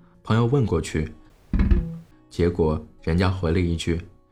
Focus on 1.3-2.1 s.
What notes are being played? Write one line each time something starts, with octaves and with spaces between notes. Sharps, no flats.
G#3
G3
A#3
F4
E3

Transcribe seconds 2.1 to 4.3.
结果人家回了一句